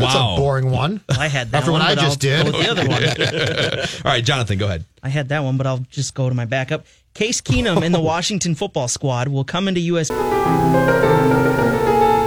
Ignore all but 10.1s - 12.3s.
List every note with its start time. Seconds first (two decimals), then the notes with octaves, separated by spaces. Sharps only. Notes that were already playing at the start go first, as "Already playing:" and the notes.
Already playing: B2 A4 B4
10.18 G#4
10.31 G4
10.45 C3 E3 G#4
10.74 C5
10.88 A#4
11.03 C3 D#3 A4
11.31 A#4
11.45 A#4
11.58 A#2 A#4
11.73 A4
11.87 G#4
12.01 A4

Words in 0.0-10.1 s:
That's Wow. a boring one. I had that After one. what I just I'll did. with the other one. All right, Jonathan, go ahead. I had that one, but I'll just go to my backup. Case Keenum and the Washington football squad will come into U.S.